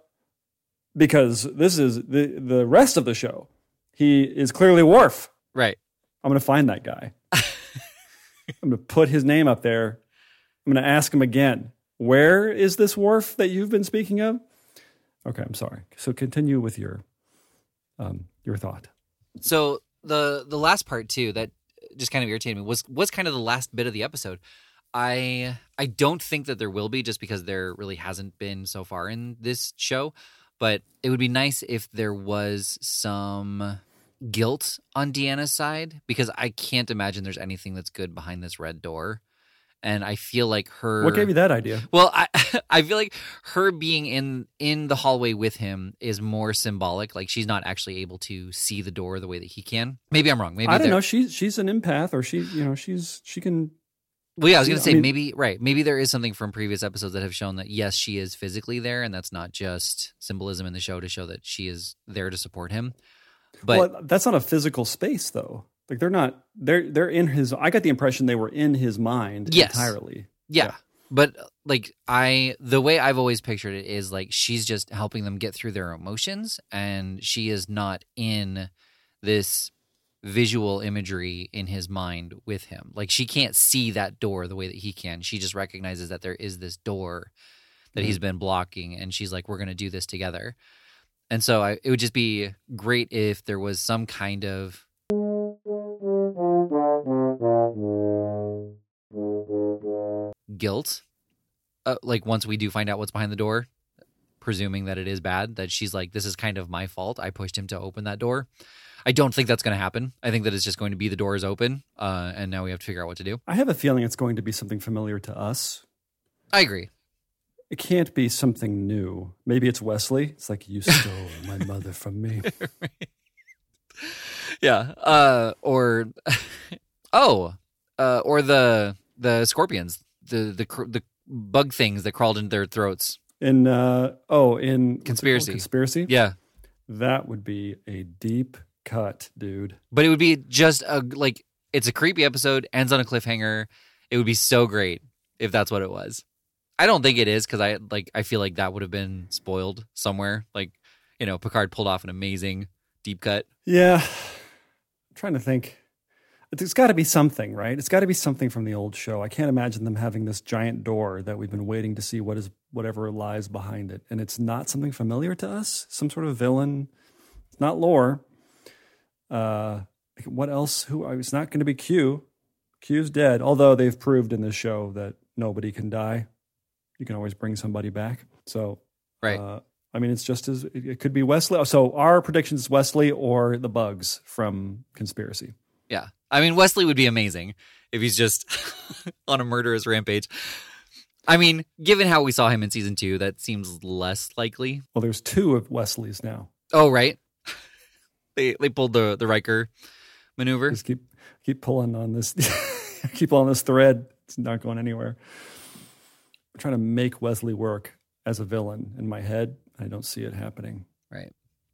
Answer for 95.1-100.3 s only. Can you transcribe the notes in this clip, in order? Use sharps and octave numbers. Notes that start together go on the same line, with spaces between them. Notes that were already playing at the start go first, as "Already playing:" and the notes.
Already playing: G#3
G#3
G3
F3
D3
C3
A#2
G#2
G#2
G#2
G#2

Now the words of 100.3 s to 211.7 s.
guilt uh, like once we do find out what's behind the door presuming that it is bad that she's like this is kind of my fault i pushed him to open that door i don't think that's going to happen i think that it's just going to be the door is open uh, and now we have to figure out what to do I have a feeling it's going to be something familiar to us. i agree It can't be something new. Maybe it's Wesley. It's like you stole my mother from me. yeah uh, or oh uh, or the the scorpions the the the bug things that crawled into their throats In uh oh, in what's it called? Conspiracy. Conspiracy. yeah That would be a deep cut, dude. but it would be just a like it's a creepy episode ends on a cliffhanger it would be so great if that's what it was i don't think it is because i like i feel like that would have been spoiled somewhere like you know picard pulled off an amazing deep cut Yeah. I'm trying to think. It's got to be something, right? It's got to be something from the old show. I can't imagine them having this giant door that we've been waiting to see what is whatever lies behind it, and it's not something familiar to us. Some sort of villain. It's not Lore. Uh, what else? Who? It's not going to be Q. Q's dead. Although they've proved in this show that nobody can die. You can always bring somebody back. So right uh, I mean, it's just as it, could be Wesley. So our predictions is Wesley or the bugs from Conspiracy. Yeah i mean wesley would be amazing if he's just on a murderous rampage i mean given how we saw him in season two that seems less likely Well, there's two of Wesleys now. oh right they they pulled the the riker maneuver Just keep keep pulling on this, keep on this thread. It's not going anywhere. I'm trying to make Wesley work as a villain in my head. I don't see it happening. Right.